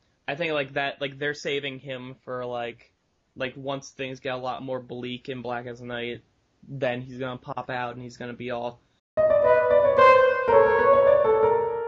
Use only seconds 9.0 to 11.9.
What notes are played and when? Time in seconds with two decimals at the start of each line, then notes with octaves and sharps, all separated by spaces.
9.17 D#5
9.30 D5
9.44 B4 D#5
9.70 D5
9.85 C#5
9.98 B4 C5
10.48 A#4
10.52 A4 C#5
10.66 A#4
10.79 B4
10.93 C#5
11.07 D5
11.24 A4
11.43 A#4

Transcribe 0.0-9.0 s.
I think like that, like they're saving him for like, like once things get a lot more bleak in Blackest Night, then he's gonna pop out and he's gonna be all.